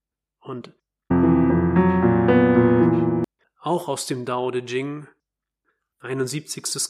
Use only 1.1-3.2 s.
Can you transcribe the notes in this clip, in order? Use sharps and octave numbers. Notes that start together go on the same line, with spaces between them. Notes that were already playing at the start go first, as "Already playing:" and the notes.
Already playing: F2 C3
E3
F2
F#3
A#2
B3
A#2
E3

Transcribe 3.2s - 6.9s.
auch aus dem Dao De Jing 71.